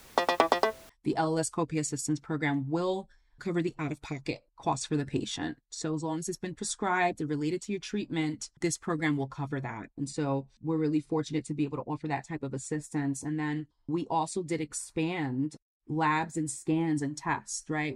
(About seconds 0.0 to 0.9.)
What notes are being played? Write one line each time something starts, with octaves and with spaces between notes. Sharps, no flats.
F3
F3
E3
F3
A3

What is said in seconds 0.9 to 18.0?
The LLS copay assistance program will cover the out of pocket costs for the patient. So as long as it's been prescribed and related to your treatment, this program will cover that. And so we're really fortunate to be able to offer that type of assistance. And then we also did expand labs and scans and tests, right?